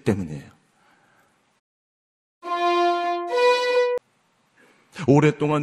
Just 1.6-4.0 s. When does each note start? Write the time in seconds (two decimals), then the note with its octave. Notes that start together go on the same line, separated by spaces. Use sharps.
2.47 F4
3.32 B4